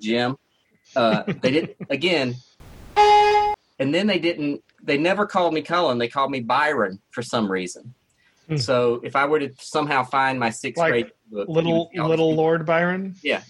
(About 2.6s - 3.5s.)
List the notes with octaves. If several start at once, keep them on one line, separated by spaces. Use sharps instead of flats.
G#4